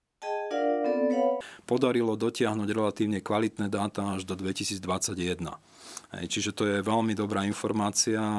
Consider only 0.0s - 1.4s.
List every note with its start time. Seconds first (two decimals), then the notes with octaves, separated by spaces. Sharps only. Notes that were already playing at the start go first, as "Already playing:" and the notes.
0.22 G#4 D#5 G5 A5
0.51 D4 F4 A#4 D5 F5 F#5
0.84 B3 C4 A4 D5
1.10 B4 C#5 F5 F#5 B5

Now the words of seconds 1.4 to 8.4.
podarilo dotiahnuť relatívne kvalitné dáta až do 2021. Hej, čiže to je veľmi dobrá informácia